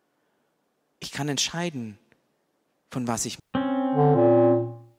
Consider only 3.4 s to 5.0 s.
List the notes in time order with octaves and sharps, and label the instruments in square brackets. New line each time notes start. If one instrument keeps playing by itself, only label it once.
[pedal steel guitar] C4 C#4
[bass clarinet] D3
A#2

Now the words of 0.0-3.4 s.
Ich kann entscheiden, von was ich